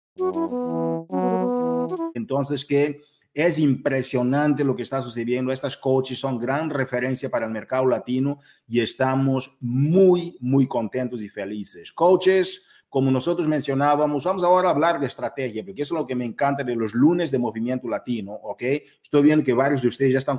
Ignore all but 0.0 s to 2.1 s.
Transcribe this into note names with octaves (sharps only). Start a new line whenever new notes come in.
F#2 F#4
E4
B3
E3
F#3 C#4
B3
A#3
B3
E3
F#4
E4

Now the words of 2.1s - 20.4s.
entonces que es impresionante lo que está sucediendo. Estas coaches son gran referencia para el mercado latino y estamos muy, muy contentos y felices. Coaches, como nosotros mencionábamos, vamos ahora a hablar de estrategia, porque eso es lo que me encanta de los lunes de Movimiento Latino, ¿ok? Estoy viendo que varios de ustedes ya están